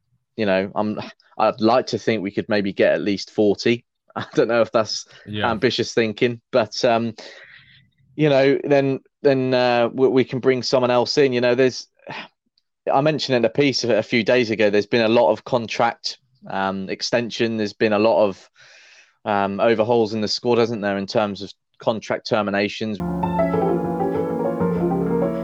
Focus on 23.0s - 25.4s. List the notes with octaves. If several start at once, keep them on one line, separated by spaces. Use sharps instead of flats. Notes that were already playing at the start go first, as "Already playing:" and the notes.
Already playing: D2 F3 F4
C#4
F3 A5
C#4 E5
E3 A4
G4
A#3 F4
E3
C#4 G4
E3 A4
A#3
A#4
F4 C#5
F3 A#4
A4
C#2 F4
C#3 G4
A4
A#3 A#4
E4 C#5